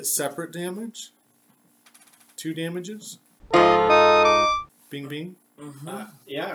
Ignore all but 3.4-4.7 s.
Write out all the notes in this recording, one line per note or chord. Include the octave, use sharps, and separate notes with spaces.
G#2 F3 F4 A4 D#5
D#4 D#6
D6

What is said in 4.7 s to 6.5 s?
Bing bing. Uh, yeah,